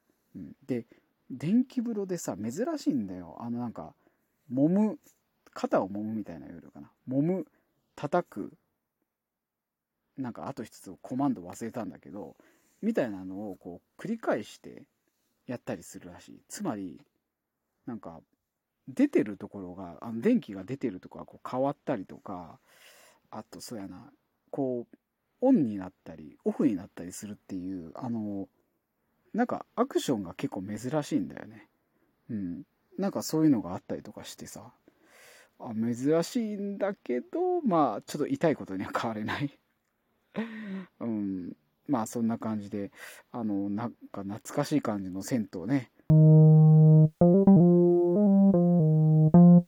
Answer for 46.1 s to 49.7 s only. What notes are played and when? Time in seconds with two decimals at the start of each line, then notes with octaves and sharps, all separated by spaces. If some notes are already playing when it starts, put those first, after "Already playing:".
Already playing: D#3
47.21 F3
47.34 G3
47.47 G3
47.56 D#3
47.60 F3
48.16 G#3
48.26 G3
48.54 F3
48.80 D#3
49.34 F3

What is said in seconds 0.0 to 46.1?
うん。で、電気風呂でさ、珍しいんだよ。あのなんか、揉む、肩を揉むみたいな夜かな。揉む、叩く、なんかあと一つコマンド忘れたんだけど、みたいなのをこう繰り返してやったりするらしい。つまり、なんか、出てるところが、あの電気が出てるところがこう変わったりとか、あとそうやな、こう、オンになったり、オフになったりするっていう、あの、なんかアクションが結構珍しいんだよね。うん。なんかそういうのがあったりとかしてさ、あ珍しいんだけど、まあ、ちょっと痛いことには変われないうん。まあ、そんな感じで、あの、なんか懐かしい感じの銭湯ね、